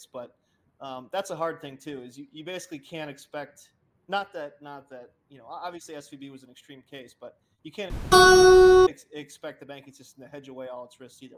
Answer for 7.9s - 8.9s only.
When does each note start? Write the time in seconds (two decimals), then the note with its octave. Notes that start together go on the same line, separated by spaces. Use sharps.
8.12 F#4